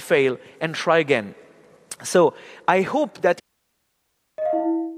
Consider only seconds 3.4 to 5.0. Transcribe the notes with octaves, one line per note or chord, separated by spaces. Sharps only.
D#5
F5
E4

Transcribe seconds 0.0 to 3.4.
fail and try again. So I hope that